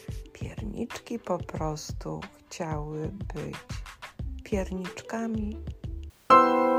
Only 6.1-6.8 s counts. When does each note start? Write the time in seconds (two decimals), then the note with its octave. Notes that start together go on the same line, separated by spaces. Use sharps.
6.30 B3 E4 G4 C5 C6 E6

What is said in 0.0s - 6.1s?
Pierniczki po prostu chciały być pierniczkami